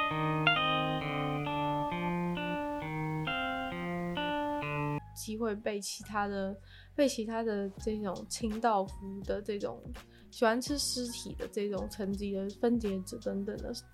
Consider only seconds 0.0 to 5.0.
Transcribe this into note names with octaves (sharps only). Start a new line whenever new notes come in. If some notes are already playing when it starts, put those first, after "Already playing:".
Already playing: D4 D#5
D#3
F5
C4 D#5
D3
D4
F3
D4
D#3
C4 F5
F3
D4
D3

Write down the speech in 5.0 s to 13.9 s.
机会被其他的被其他的这种清道夫的这种。喜欢吃尸体的这种层级的分解者等等的，